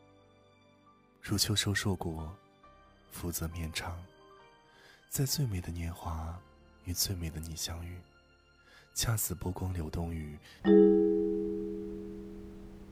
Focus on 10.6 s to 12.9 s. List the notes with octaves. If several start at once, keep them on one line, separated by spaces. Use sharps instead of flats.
G3 E4 G#4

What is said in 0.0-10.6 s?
如秋收硕果，福泽绵长。在最美的年华，与最美的你相遇，恰似波光流动于